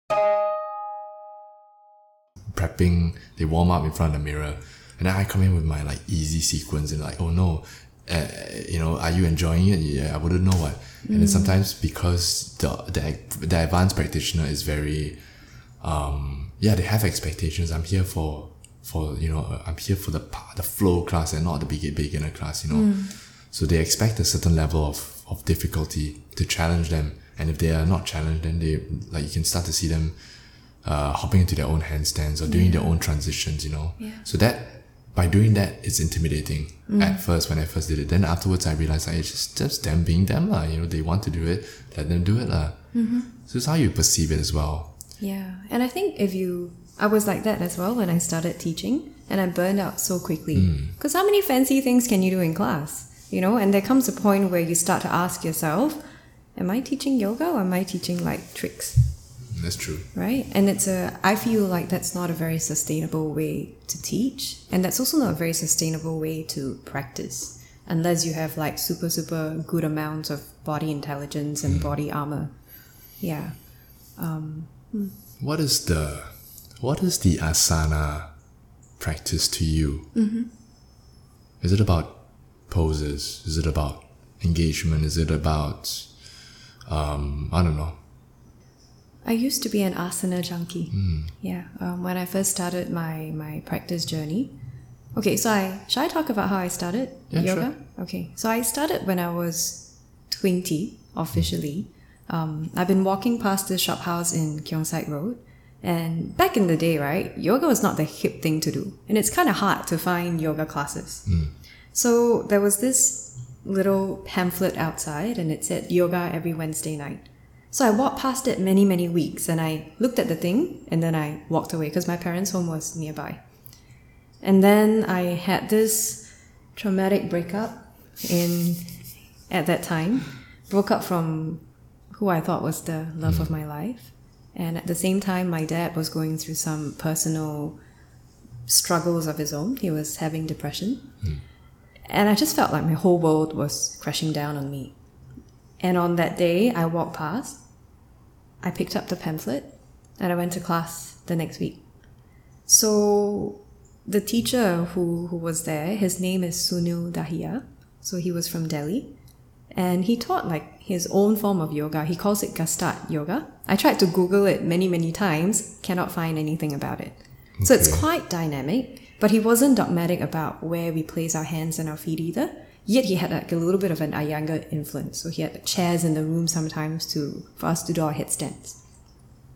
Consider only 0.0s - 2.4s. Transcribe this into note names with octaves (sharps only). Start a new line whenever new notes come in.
D#5 G#5